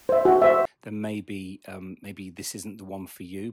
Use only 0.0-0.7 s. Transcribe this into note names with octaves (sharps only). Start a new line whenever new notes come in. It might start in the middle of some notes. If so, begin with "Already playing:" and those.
C5 E5
F#4
C5 E5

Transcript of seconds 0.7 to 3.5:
then maybe um, maybe this isn't the one for you.